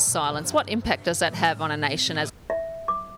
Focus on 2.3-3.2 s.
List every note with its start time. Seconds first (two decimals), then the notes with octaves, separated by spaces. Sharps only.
2.50 E5
2.88 D6